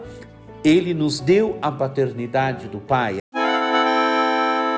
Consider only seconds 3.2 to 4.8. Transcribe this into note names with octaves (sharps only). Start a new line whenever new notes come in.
C4 E4 A4 G#5
F5
F#5
F5
F#5
F#5
G5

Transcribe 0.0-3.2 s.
Ele nos deu a paternidade do Pai.